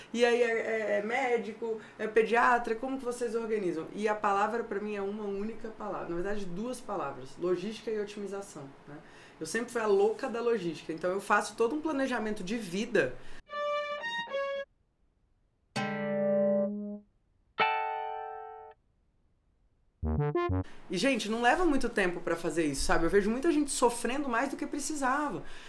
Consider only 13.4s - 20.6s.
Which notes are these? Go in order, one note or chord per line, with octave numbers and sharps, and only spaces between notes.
D5
A#5
C#5
D3 G3 G#3
A4 D#5 F#5 G5 A5
D#2
D3
F4
F#2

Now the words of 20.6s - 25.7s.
e, gente, não leva muito tempo para fazer isso, sabe? Eu vejo muita gente sofrendo mais do que precisava.